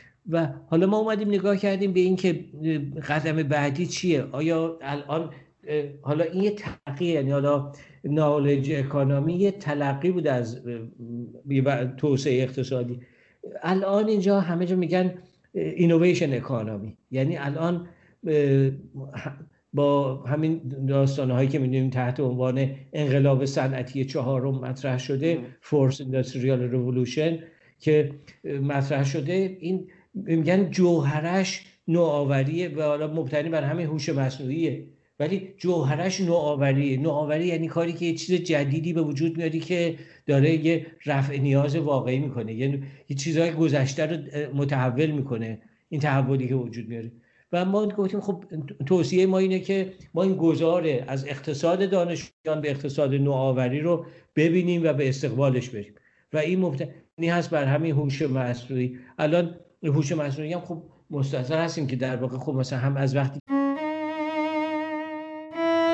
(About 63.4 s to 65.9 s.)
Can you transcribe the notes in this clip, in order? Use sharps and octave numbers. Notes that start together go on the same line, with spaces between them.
C#4
D#4
E4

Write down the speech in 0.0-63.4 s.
و حالا ما اومدیم نگاه کردیم به اینکه قدم بعدی چیه؟ آیا الان حالا این یه تلقی یعنی حالا knowledge economy یه تلقی بود از توسعه اقتصادی. الان اینجا همه جا میگن innovation economy یعنی الان با همین داستانه هایی که می‌دونیم تحت عنوان انقلاب صنعتی چهارم مطرح شده Fourth Industrial Revolution که مطرح شده. این میگن جوهرش نوآوریه و حالا مبتنی بر همین هوش مصنوعیه. ولی جوهرش نوآوری نوآوری یعنی کاری که یه چیز جدیدی به وجود میاری که داره یه رفع نیاز واقعی می‌کنه. یعنی یه چیزهای گذشته رو متحول می‌کنه این تحولی که وجود میاره. و ما گفتیم خب توصیه ما اینه که ما این گذاره از اقتصاد دانشیان به اقتصاد نوآوری رو ببینیم و به استقبالش بریم. و این مبتنی هست بر همین هوش مصنوعی. الان هوش مصنوعی هم خب مستحضر هستیم که در واقع خب مثلا هم از وقتی